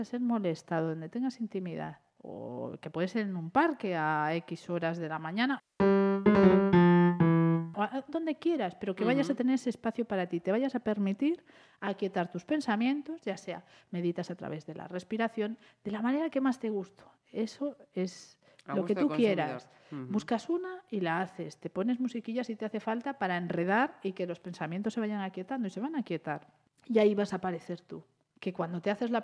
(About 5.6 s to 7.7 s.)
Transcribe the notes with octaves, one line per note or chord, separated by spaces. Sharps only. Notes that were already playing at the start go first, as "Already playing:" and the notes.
G3
G#3
G3
F#3
G3
F3
E3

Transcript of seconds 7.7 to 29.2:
o a donde quieras, pero que vayas a tener ese espacio para ti, te vayas a permitir aquietar tus pensamientos, ya sea meditas a través de la respiración, de la manera que más te guste. Eso es A lo que tú quieras. Buscas una y la haces, te pones musiquilla si te hace falta para enredar y que los pensamientos se vayan aquietando y se van a aquietar. Y ahí vas a aparecer tú. Que cuando te haces la